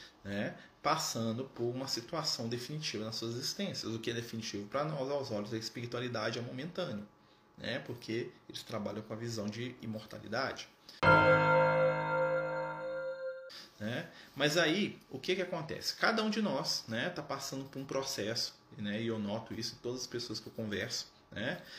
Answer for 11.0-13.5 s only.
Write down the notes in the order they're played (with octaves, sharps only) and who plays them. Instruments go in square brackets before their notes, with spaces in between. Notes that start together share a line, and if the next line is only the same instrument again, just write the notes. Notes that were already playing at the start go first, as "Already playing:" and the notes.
[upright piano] G#1 [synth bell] C5 F6